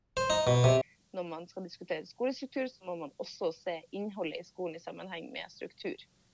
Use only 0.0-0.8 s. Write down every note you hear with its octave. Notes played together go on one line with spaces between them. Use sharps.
C5
D#4
B2
C3